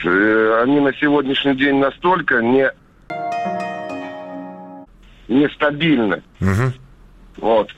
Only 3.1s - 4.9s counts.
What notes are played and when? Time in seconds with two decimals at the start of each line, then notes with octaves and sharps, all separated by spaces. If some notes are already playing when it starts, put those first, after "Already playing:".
Already playing: D#3 F#3 F5
3.32 D#5
3.45 F#3
3.60 D#5
3.89 C#4 D#5
4.33 C#4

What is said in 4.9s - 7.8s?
нестабильны. Угу. Вот.